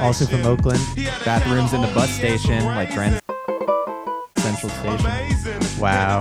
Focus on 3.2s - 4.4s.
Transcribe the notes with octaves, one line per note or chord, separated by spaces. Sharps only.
C5
E4 A4 C5
C5
B4 D5
E4 A4 C5
B4